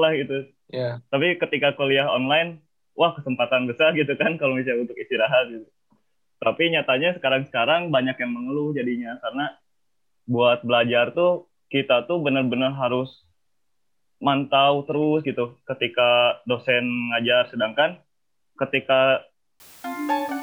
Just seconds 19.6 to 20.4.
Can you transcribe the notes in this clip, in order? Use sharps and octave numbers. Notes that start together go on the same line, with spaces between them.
C4 F4
D4
C#5 G#5 A5
C#4 D5 F#5